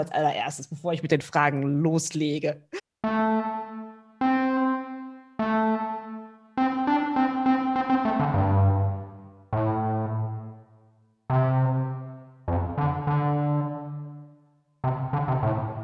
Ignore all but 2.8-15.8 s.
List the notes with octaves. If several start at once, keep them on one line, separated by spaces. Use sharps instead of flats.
A3
C4
A3
C4
D4
C4
C4
C4
C4
A3
D3
G2
A2
C3
F2
D3
D3
C3
D3
C3
A2